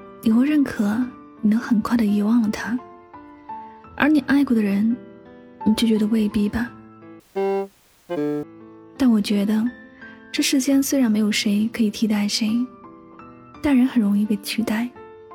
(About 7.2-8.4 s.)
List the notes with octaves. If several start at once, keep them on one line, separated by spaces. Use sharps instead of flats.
G3
F3
D3